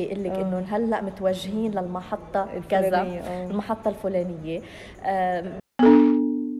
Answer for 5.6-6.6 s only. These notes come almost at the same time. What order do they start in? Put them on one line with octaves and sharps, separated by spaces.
B3 A4 D4